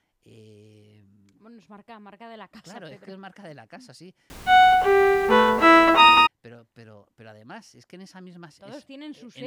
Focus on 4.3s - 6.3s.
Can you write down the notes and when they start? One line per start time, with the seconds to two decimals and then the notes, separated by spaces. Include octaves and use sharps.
4.47 F#5
4.83 G4
5.29 A3 B4
5.60 E4 E5
5.96 A#5 D#6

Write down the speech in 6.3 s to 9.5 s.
Pero, pero, pero además, es que en esa misma. Todos tienen su sello.